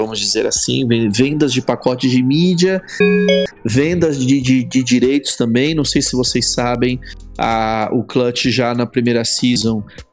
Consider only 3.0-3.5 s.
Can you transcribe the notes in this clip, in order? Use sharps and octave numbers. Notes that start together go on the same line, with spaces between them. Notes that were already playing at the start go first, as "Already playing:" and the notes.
Already playing: F#3 G#4
C#5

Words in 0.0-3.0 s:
vamos dizer assim, vendas de pacotes de mídia,